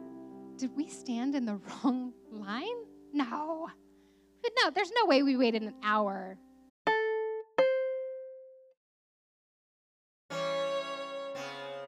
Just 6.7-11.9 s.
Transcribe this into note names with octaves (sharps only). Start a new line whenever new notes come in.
A4
C5
E3 G3 C#4 C#5
C#3 B3 C4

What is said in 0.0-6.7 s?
did we stand in the wrong line? No. No, there's no way we waited an hour